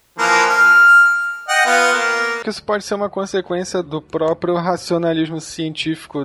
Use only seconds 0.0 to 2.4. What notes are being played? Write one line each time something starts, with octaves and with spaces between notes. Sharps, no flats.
E3 F3 A#3
F6
D#5 F#5 G5
B3 F4
A#3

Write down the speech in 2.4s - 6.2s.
que isso pode ser uma consequência do próprio racionalismo científico